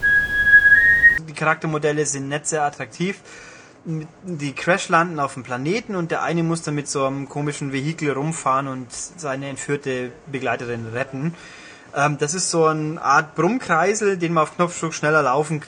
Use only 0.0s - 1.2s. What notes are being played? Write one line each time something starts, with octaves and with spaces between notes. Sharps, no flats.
G#6
A#6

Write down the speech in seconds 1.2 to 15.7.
die Charaktermodelle sind nicht sehr attraktiv. Die Crash landen auf dem Planeten und der eine muss dann mit so einem komischen Vehikel rumfahren und seine entführte Begleiterin retten. Ähm, das ist so eine Art Brummkreisel, den man auf Knopfdruck schneller laufen